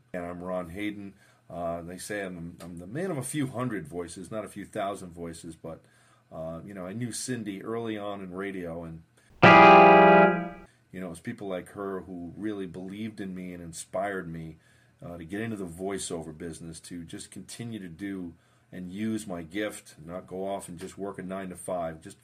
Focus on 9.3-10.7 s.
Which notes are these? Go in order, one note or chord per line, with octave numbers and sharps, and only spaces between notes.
F3 G3 E4 G4 G#4